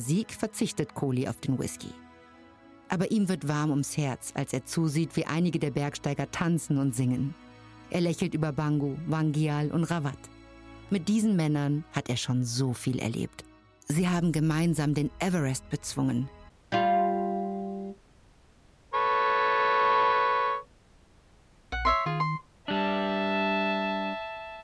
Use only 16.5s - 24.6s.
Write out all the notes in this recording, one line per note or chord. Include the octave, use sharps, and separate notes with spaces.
G3 F4
A4 B4 C#5
A#1 F#5
C#5 E5 C6
D#3 F4 G#4
C6
G3 D4 E5 A5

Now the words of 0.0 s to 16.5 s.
Sieg verzichtet Kohli auf den Whisky. Aber ihm wird warm ums Herz, als er zusieht, wie einige der Bergsteiger tanzen und singen. Er lächelt über Bangu, Wangial und Rawat. Mit diesen Männern hat er schon so viel erlebt. Sie haben gemeinsam den Everest bezwungen,